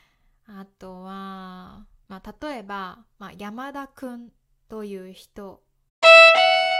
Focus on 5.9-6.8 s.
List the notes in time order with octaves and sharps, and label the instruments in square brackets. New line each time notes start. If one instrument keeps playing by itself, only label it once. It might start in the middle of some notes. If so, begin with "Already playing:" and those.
[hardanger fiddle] E5
F#5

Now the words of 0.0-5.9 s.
あとは、まあ、例えば、まあ、山田くんという人